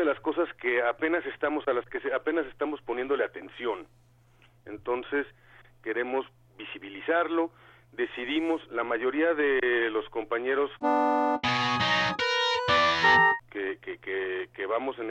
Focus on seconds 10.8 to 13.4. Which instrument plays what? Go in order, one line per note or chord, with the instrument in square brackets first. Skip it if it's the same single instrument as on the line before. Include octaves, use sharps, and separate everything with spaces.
[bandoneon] B3 D4
[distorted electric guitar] B2 F#4 [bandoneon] G#5 D#6
[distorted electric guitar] F#3 D#4
[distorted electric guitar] A#4 [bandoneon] B4 F#6
[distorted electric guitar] E3 B3 [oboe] D5
[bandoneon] G4 A4 [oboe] A#5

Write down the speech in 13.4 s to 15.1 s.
que, que, que, que vamos en